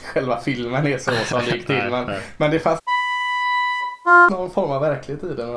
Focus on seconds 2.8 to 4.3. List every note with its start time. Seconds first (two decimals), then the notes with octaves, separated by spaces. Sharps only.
2.87 B5
4.06 F4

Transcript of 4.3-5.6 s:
någon form av verklighet i den i